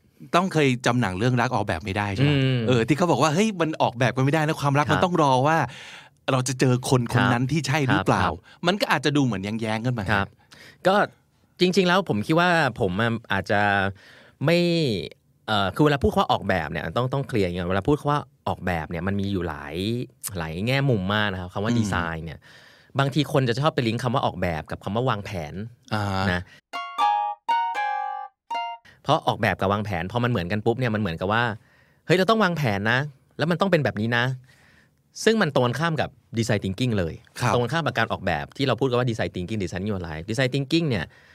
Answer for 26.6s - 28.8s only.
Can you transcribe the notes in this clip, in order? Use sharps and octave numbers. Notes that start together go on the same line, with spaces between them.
F5 C#6
D#5 G#5 A#5 D6
F#5 A#5
C5 D5 G5 G#5
F5 A#5